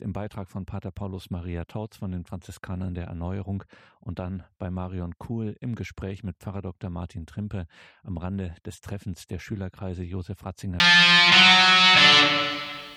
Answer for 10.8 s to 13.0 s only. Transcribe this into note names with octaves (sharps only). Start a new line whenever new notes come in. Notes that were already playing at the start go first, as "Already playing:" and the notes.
Already playing: F3
F#3
D3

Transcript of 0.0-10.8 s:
im Beitrag von Pater Paulus Maria Tautz von den Franziskanern der Erneuerung und dann bei Marion Kuhl im Gespräch mit Pfarrer Dr. Martin Trimpe am Rande des Treffens der Schülerkreise Josef Ratzinger